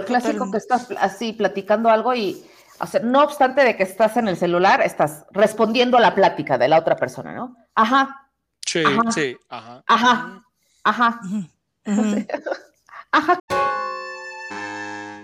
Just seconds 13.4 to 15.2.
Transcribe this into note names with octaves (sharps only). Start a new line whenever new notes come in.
F#4 C5 C#5 G#5 A5
G#2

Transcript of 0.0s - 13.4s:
clásico que estás así platicando algo y, o sea, no obstante de que estás en el celular, estás respondiendo a la plática de la otra persona, ¿no? Ajá. Sí, sí, ajá. Ajá. Ajá. Ajá,